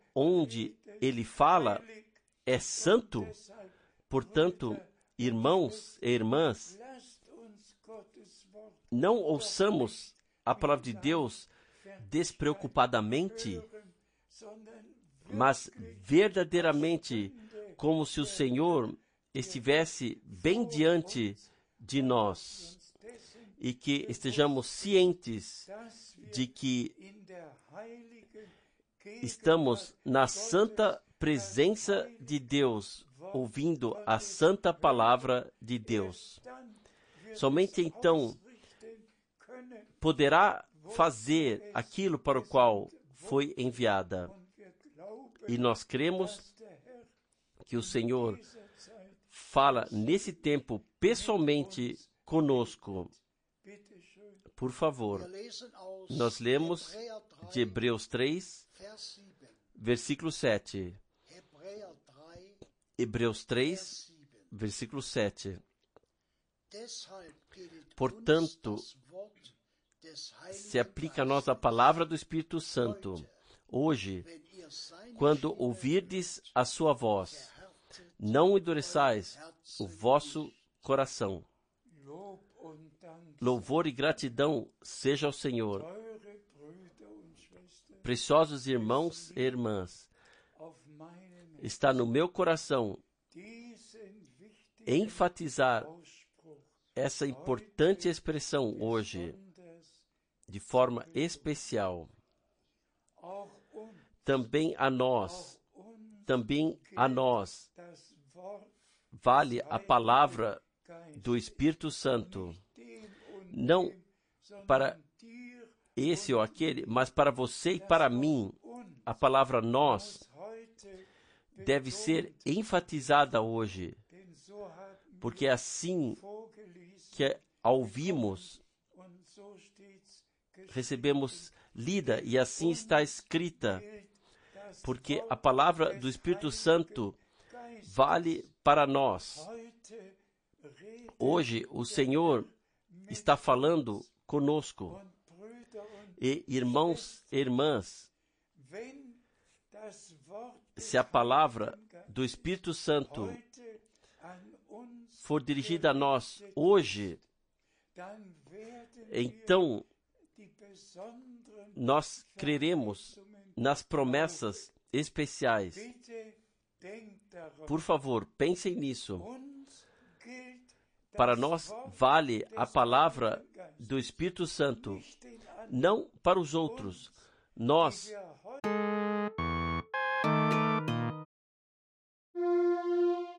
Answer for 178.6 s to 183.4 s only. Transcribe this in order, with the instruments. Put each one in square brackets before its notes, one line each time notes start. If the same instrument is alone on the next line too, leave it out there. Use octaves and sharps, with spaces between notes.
[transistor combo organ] G#3 [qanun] A4
[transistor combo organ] E2 C#6
C5 G#5
[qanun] D#3 [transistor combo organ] A3 D6
[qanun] A#4 B4
[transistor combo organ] A#2 [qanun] D#5
[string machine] F4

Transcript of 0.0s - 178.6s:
onde ele fala é santo. Portanto, irmãos e irmãs, não ouçamos a palavra de Deus despreocupadamente, mas verdadeiramente como se o Senhor estivesse bem diante de nós e que estejamos cientes de que estamos na santa presença de Deus, ouvindo a santa palavra de Deus. Somente então poderá fazer aquilo para o qual foi enviada. E nós cremos que o Senhor fala nesse tempo pessoalmente conosco. Por favor, nós lemos de 3, Hebreus 3, Vers 7. versículo 7. Hebräer 3, Hebreus 3, Vers 7. versículo 7. Deshalb gilt Portanto, Se aplica a nós a palavra do Espírito Santo. Hoje, quando ouvirdes a sua voz, não endureçais o vosso coração. Louvor e gratidão seja ao Senhor. Preciosos irmãos e irmãs, está no meu coração enfatizar essa importante expressão hoje, de forma especial. Também a nós, também a nós, vale a palavra do Espírito Santo. Não para esse ou aquele, mas para você e para mim, a palavra nós deve ser enfatizada hoje, porque é assim que ao ouvimos, recebemos lida e assim está escrita, porque a palavra do Espírito Santo vale para nós. Hoje o Senhor está falando conosco. E irmãos e irmãs, se a palavra do Espírito Santo for dirigida a nós hoje, então nós creremos nas promessas especiais. Por favor, pensem nisso. Para nós vale a palavra do Espírito Santo, não para os outros. Nós